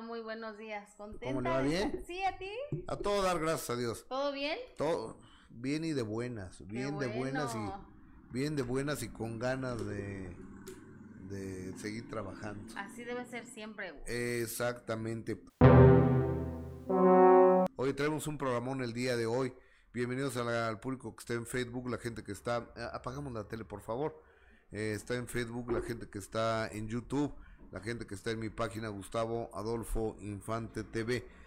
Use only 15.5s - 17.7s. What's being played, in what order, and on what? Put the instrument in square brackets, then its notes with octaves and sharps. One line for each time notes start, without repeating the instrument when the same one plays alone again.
[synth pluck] E2 C3
[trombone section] F#3 C4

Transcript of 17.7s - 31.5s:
Hoy traemos un programón el día de hoy. Bienvenidos al público que está en Facebook, la gente que está... Ah, apagamos la tele, por favor. Eh, está en Facebook, la gente que está en YouTube la gente que está en mi página Gustavo Adolfo Infante TV.